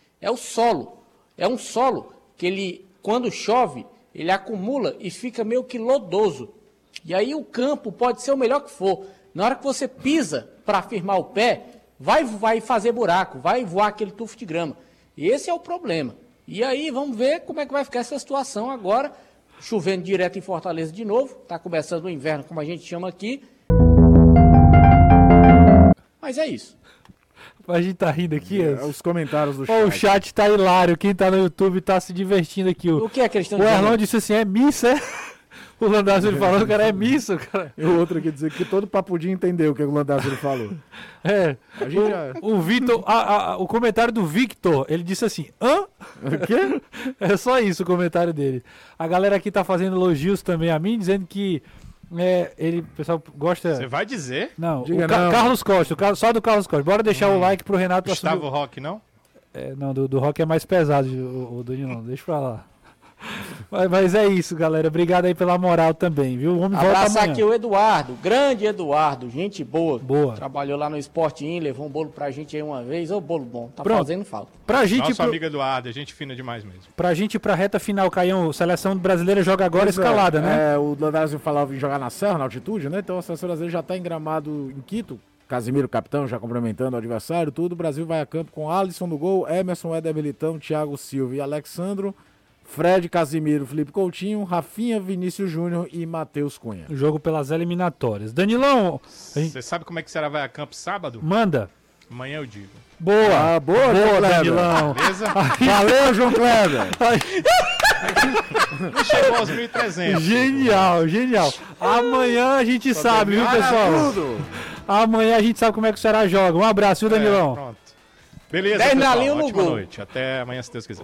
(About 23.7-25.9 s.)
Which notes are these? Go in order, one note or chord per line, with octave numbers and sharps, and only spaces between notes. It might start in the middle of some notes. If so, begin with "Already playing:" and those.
Already playing: A1 B4
E2
E2
E2
G1 F5
G1 G5
G1 F5
G5
F2 F5
F2 G5
F2 F5
G5
E2 F5
G3 E5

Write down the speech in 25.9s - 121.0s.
Mas é isso. A gente tá rindo aqui. É, os comentários do Ó, chat. o chat tá hilário. Quem tá no YouTube tá se divertindo aqui. O, O que é que eles estão o? Erlon disse assim: é missa, é? O ele falou, cara, é missa, cara. E o outro aqui dizer que todo papudinho entendeu o que o Landazzo falou. É. A gente já... O Vitor, a- a- o comentário do Victor, ele disse assim: hã? O quê? É só isso o comentário dele. A galera aqui tá fazendo elogios também a mim, dizendo que é, ele, o pessoal gosta. Você vai dizer? Não, Diga o Ca- não. Carlos Costa, o Ca- só do Carlos Costa. Bora deixar o like pro Renato Gustavo assumir- Rock, não? É, não, do, do rock é mais pesado, o, o Danilão, deixa pra lá. Mas, mas é isso, galera. Obrigado aí pela moral também, viu? Volta Abraçar amanhã. aqui o Eduardo, grande Eduardo, gente boa. Boa. Trabalhou lá no Sport In, levou um bolo pra gente aí uma vez. Ô, bolo bom, tá Pronto. fazendo falta. Pra gente, Nosso pro, amigo Eduardo, é gente fina demais mesmo. pra gente ir pra reta final, Caião, seleção brasileira joga agora Pois é, escalada, né? É, o Landazzo falava em jogar na serra, na altitude, né? Então a seleção brasileira já está em gramado em Quito. Casimiro, capitão, já cumprimentando o adversário, tudo. O Brasil vai a campo com Alisson no gol, Emerson, Éder Militão, Thiago Silva e Alexandro, Fred, Casimiro, Felipe Coutinho, Rafinha, Vinícius Júnior e Matheus Cunha. O jogo pelas eliminatórias. Danilão, gente- Você sabe como é que será vai a campo sábado? manda. Amanhã eu digo. Boa, Ah, boa, João Kleber. Danilão. Beleza? Valeu, João Kleber! Não chegou aos 1.300. Genial, genial. Amanhã a gente sabe, viu, pessoal? Amanhã a gente sabe como é que o Ceará joga. Um abraço, viu, É, Danilão? pronto. Beleza, Dez na pessoal. linha no gol. noite. Até amanhã, se Deus quiser.